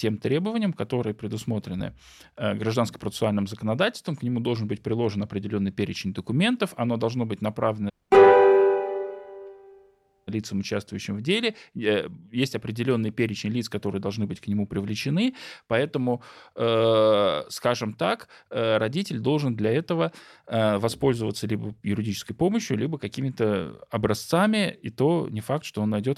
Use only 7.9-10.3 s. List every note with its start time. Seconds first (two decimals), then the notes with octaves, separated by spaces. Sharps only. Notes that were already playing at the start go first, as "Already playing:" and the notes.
8.12 G4 G#4 B4 D5